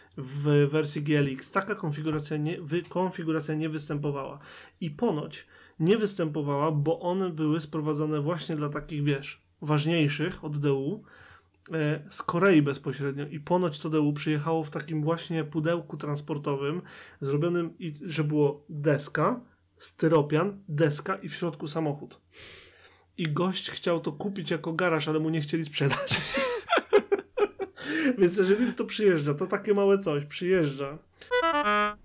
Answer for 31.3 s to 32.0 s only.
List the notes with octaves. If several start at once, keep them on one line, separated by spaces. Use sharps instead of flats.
B4
E4
D4
G#3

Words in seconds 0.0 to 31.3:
w wersji GLX. Taka konfiguracja nie, wy, konfiguracja nie występowała. I ponoć nie występowała, bo one były sprowadzone właśnie dla takich, wiesz, ważniejszych od DU, z Korei bezpośrednio i ponoć to DU przyjechało w takim właśnie pudełku transportowym zrobionym, że było deska, styropian, deska i w środku samochód. I gość chciał to kupić jako garaż, ale mu nie chcieli sprzedać. Więc jeżeli to przyjeżdża, to takie małe coś przyjeżdża